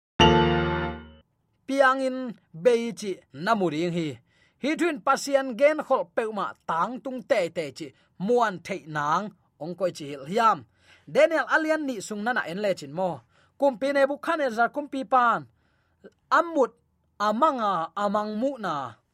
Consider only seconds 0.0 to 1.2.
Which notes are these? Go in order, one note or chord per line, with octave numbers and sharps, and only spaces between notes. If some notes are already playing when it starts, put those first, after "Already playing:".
D#2 F3 A#3 A4 F7 F#7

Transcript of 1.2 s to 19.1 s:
piangin beichi namuring hi. Hi thun pasian gen khol peuma tang tung te te chi muan thei nang ong koi chi hil hiam. Daniel alian ni sung nana en le chin mo. Kumpi ne bu khan e za kumpi pan. Amut amanga, amang mu na.